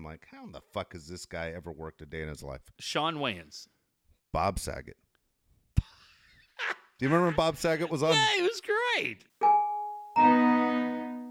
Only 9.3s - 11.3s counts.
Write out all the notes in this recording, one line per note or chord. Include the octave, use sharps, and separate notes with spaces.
G#4 G#5
B3 D#4 A#5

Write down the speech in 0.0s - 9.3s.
like, how in the fuck has this guy ever worked a day in his life? Shawn Wayans. Bob Saget. Do you remember when Bob Saget was on? Yeah, he was great.